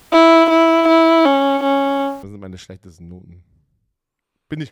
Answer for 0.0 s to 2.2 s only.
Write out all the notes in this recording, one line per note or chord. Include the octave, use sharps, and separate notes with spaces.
E4
E4
E4
C#4
C#4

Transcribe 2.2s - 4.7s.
sind meine schlechtesten Noten. Bin ich